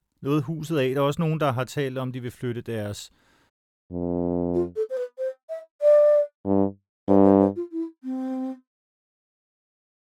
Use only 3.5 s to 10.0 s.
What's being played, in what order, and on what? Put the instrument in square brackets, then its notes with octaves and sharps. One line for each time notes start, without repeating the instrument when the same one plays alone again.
[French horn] F2
[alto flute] F4
A4
C5
B4
C5
E5
D5
[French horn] G2
[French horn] G2 [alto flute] C5
[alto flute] C5
C5
F4
E4
C4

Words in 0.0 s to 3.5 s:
noget huset af. Der er også nogen, der har talt om, de vil flytte deres øh,